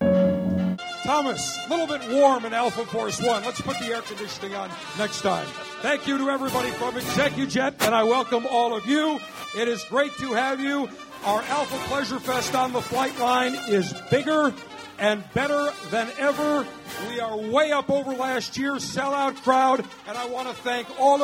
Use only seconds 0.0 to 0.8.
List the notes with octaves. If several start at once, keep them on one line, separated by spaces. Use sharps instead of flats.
F#2 C#5
F#2
F#2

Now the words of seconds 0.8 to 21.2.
Thomas, a little bit warm in Alpha Force One. Let's put the air conditioning on next time. Thank you to everybody from ExecuJet, and I welcome all of you. It is great to have you. Our Alpha Pleasure Fest on the flight line is bigger and better than ever. We are way up over last year's sellout crowd, and I want to thank all